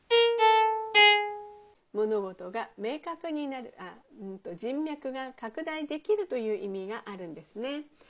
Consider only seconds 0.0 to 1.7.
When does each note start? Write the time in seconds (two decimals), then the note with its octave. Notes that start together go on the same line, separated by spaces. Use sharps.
0.11 A#4
0.39 A4
0.95 G#4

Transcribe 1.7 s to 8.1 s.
物事が明確になるあ、うんと、人脈が拡大できるという意味があるんですね。